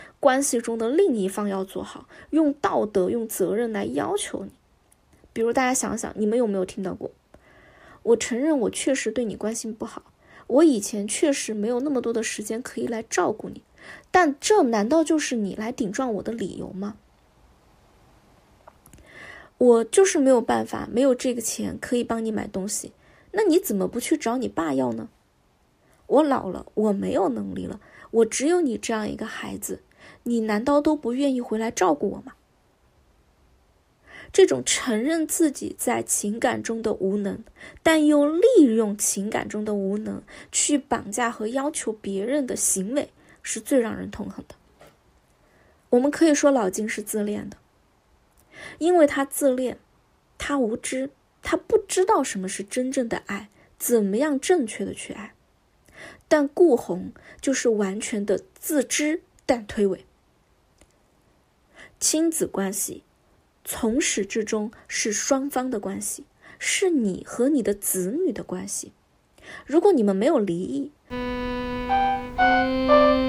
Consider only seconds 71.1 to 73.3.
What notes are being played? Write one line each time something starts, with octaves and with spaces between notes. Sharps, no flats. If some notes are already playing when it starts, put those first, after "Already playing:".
Already playing: B3
G5
C4 F#5
D5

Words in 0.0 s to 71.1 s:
关系中的另一方要做好，用道德、用责任来要求你。比如，大家想想，你们有没有听到过？我承认我确实对你关心不好，我以前确实没有那么多的时间可以来照顾你，但这难道就是你来顶撞我的理由吗？我就是没有办法，没有这个钱可以帮你买东西，那你怎么不去找你爸要呢？我老了，我没有能力了，我只有你这样一个孩子，你难道都不愿意回来照顾我吗？这种承认自己在情感中的无能，但又利用情感中的无能去绑架和要求别人的行为，是最让人痛恨的。我们可以说老金是自恋的。因为他自恋，他无知，他不知道什么是真正的爱，怎么样正确的去爱。但顾红就是完全的自知但推诿。亲子关系从始至终是双方的关系，是你和你的子女的关系。如果你们没有离异，